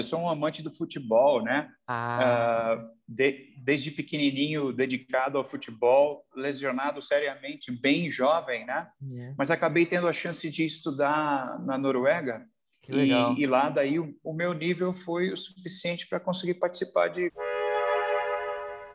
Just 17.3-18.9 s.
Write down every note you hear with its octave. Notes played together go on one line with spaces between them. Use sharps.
G#4 B4 D5 F5